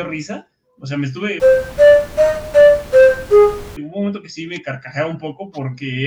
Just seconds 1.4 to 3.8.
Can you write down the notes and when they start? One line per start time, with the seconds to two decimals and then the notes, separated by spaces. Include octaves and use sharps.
1.42 C5
1.79 D5
2.18 D#5
2.55 D5
2.93 C5
3.31 G#4